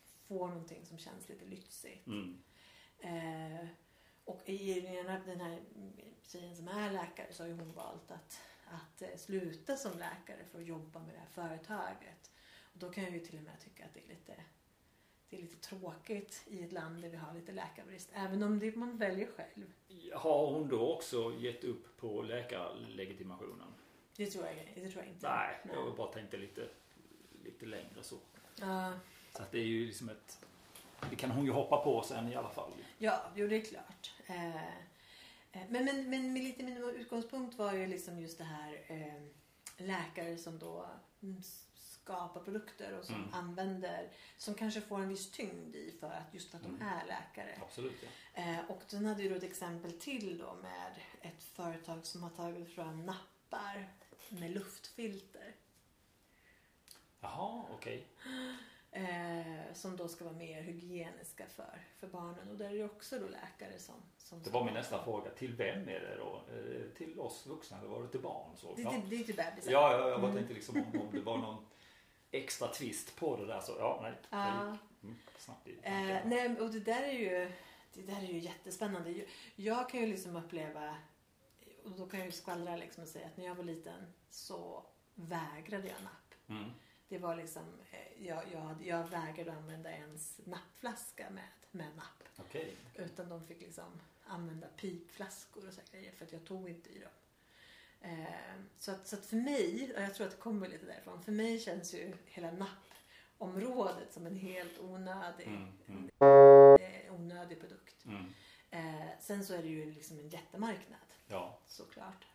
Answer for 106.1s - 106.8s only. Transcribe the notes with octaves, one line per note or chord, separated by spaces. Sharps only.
C#3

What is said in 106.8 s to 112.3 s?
en onödig produkt. Mm. Eh, sen så är det ju liksom en jättemarknad Ja. såklart.